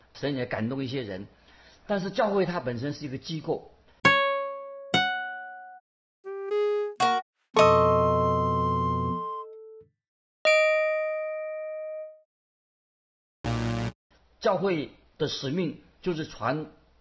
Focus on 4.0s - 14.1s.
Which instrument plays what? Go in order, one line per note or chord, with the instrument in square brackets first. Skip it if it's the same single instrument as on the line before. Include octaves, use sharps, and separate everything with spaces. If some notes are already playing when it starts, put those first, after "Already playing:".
[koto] C#5
F#5
[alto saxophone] G4
G#4
[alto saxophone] A#3 [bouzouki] F#4 A#4
[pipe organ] F2 B2 [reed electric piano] A4 E6 [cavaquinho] D#5 C#6 [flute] C6
[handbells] D#5 D7
[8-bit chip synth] B1 A#2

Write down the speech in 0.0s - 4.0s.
神也感动一些人。但是教会它本身是一个机构，